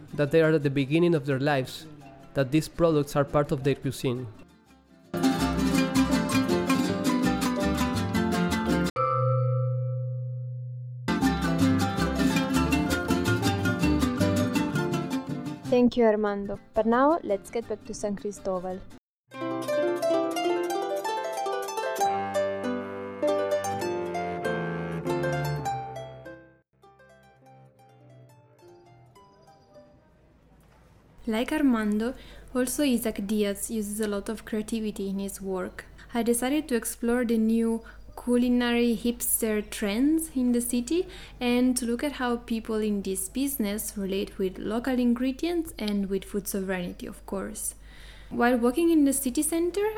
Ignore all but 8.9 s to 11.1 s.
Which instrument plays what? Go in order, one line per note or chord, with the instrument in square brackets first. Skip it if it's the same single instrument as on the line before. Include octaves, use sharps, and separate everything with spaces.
[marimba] B2 C5 D6 E6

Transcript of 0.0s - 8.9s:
that they are at the beginning of their lives, that these products are part of their cuisine.